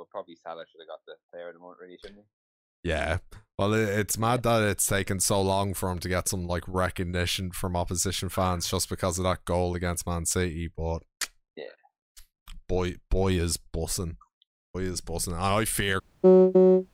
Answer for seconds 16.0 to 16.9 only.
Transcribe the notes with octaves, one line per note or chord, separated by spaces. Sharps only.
F#3
F#3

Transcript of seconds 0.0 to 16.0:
but probably Salah should have got the player of the month, really, shouldn't he? Yeah. Well, it's mad that it's taken so long for him to get some like recognition from opposition fans just because of that goal against Man City. But Yeah. boy, boy is bussing. Boy is bussing. I fear